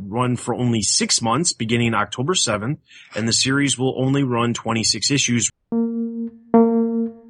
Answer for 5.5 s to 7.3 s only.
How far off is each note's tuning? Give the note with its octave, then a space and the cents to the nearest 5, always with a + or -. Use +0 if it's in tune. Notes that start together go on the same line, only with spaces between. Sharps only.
A#3 -20
A#3 -30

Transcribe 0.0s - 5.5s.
run for only six months, beginning October 7th, and the series will only run 26 issues